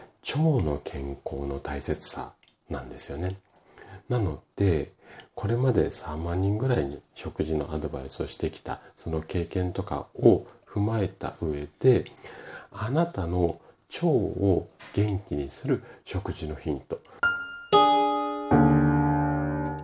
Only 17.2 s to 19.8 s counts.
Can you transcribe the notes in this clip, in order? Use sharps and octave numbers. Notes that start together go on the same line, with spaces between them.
F6
D4 G#4
D#2 D3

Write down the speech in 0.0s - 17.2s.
腸の健康の大切さなんですよね。なので、これまで3万人ぐらいに食事のアドバイスをしてきた、その経験とかを踏まえた上で、あなたの腸を元気にする食事のヒント。